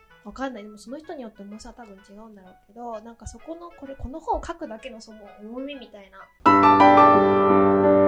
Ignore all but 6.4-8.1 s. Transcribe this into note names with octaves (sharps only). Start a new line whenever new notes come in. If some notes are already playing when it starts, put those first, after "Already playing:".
G2 B5 E6
A5 D6
D4 G5 B5
A5 D6
G3
G2
D4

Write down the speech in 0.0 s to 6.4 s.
わかんないでもその人によって重さは多分違うんだろうけどなんかそこのこれこの本を書くだけのその重みみたいな